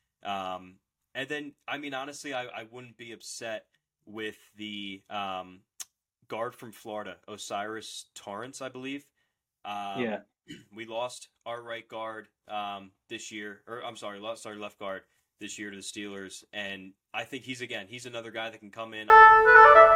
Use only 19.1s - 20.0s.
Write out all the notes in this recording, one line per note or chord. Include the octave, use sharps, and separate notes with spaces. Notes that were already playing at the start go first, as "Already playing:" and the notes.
Already playing: A4
B4
A4
D5
E5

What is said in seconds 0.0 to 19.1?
Um, and then, I mean, honestly, I, I wouldn't be upset with the um, guard from Florida, O'Cyrus Torrence, I believe. Um, yeah. We lost our right guard um, this year, or I'm sorry, lost our left guard this year to the Steelers. And I think he's again, he's another guy that can come in.